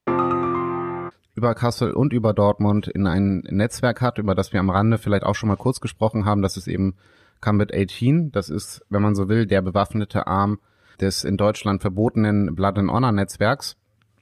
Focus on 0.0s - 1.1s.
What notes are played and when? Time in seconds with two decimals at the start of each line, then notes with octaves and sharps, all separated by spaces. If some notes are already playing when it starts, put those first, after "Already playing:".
0.07 F2 C3 F3 C4 D6
0.19 D#6
0.31 D#6
0.43 D6
0.55 C6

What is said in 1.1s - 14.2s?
über Kassel und über Dortmund in ein Netzwerk hat, über das wir am Rande vielleicht auch schon mal kurz gesprochen haben. Das ist eben Combat 18. Das ist, wenn man so will, der bewaffnete Arm des in Deutschland verbotenen Blood and Honor Netzwerks